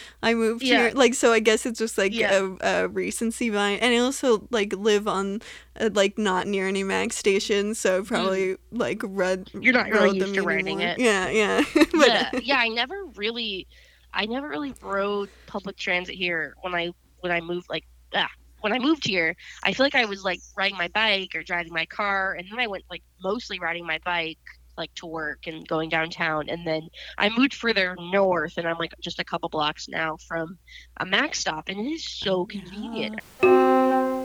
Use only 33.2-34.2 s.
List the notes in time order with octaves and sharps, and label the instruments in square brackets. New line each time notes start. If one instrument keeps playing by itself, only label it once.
[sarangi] C4 [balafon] F#4